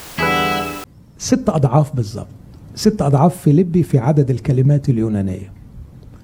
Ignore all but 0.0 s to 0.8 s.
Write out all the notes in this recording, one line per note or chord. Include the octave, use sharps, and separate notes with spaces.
E2 D3 G3 E4 G#4 B4 E6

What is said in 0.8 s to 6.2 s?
ست أضعاف بالظبط ست أضعاف فيليبي في عدد الكلمات اليونانية.